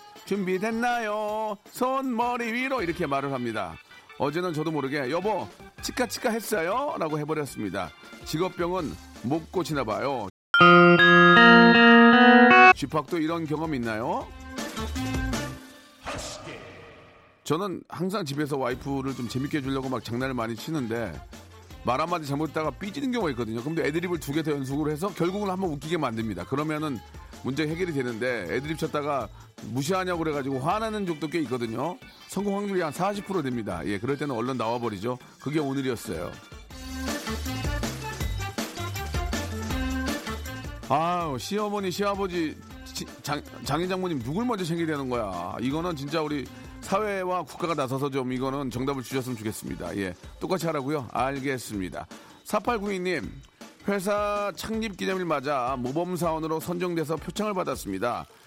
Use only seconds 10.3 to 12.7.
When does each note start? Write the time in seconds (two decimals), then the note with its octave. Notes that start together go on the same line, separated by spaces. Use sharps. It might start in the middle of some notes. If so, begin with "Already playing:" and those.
10.54 F6
10.61 F3 D#6
10.98 F3 G#6
11.36 A#3 A#6
11.75 A#3
12.13 B3
12.51 F#4